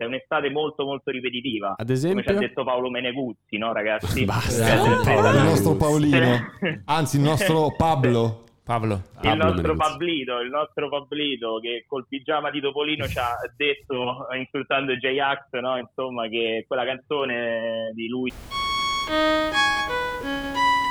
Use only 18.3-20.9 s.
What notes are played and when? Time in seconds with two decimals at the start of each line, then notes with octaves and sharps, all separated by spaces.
18.52 C#6
19.09 D#4
19.53 G#5 C#6
19.90 B4
20.23 C#4
20.55 B5